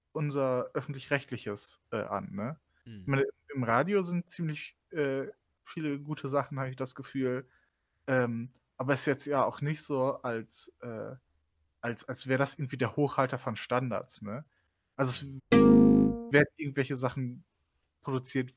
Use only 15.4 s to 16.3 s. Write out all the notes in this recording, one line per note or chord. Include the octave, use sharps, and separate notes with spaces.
G#1 A#3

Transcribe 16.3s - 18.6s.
werden irgendwelche Sachen produziert